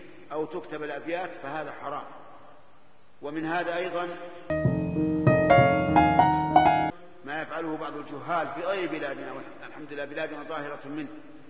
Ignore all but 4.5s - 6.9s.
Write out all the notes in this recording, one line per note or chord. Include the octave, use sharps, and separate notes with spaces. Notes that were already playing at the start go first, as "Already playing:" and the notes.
Already playing: D#2 D#5
F1
D#3
F1 D#5
C#5 F5
F1
D#2
F5 G#5
D#2 F#5 A#5
D#4
F#5
F5 G#5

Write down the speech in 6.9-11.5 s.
ما يفعله بعض الجهال في غير بلادنا الحمد لله بلادنا ظاهرة منه.